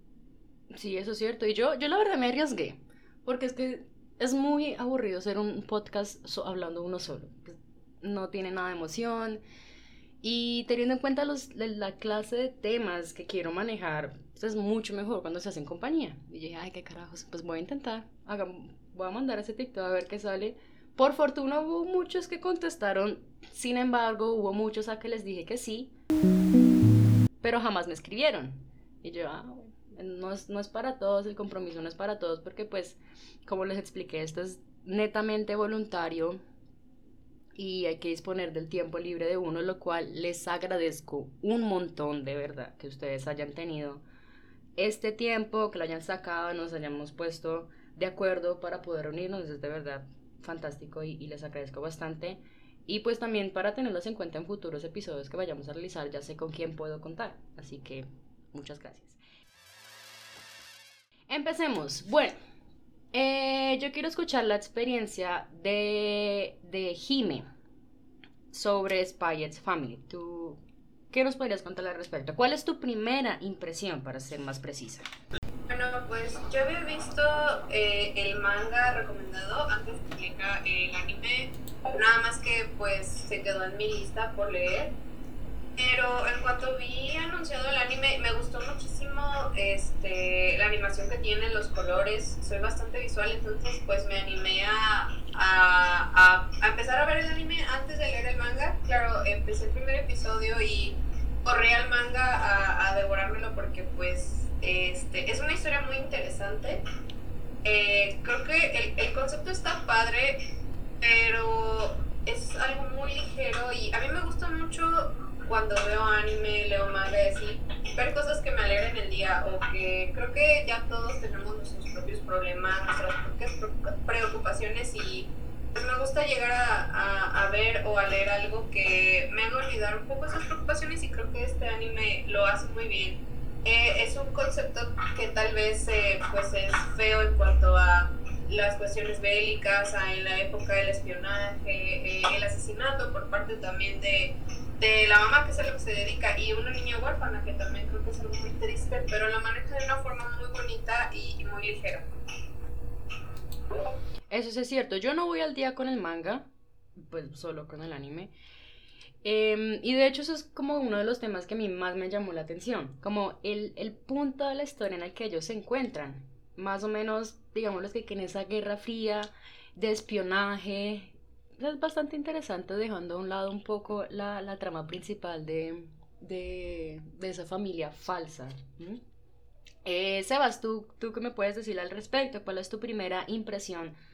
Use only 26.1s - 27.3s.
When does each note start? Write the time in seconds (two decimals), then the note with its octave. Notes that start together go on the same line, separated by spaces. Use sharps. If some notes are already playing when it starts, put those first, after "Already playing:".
Already playing: D#4
26.23 F#3
26.54 B3
26.82 A2